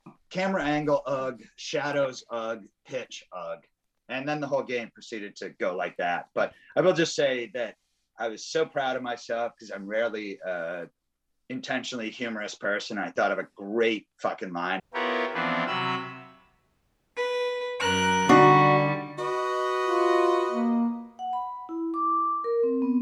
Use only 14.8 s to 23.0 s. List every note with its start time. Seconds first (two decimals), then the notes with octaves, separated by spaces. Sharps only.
14.94 B3 E4 F4 G4 A#4 C#5
15.34 E3 F3 B3 C4 D4
15.67 C3 F#3 B5 E6
17.17 B4
17.79 F#2 A#4 F#6
18.29 D3 G3 D4 D#4 F#4
19.19 F#4 B4 D#5
19.83 F4
20.48 A#3
21.19 F#5
21.33 B5
21.69 E4
21.94 D6
22.44 A#4
22.63 C4
22.82 B3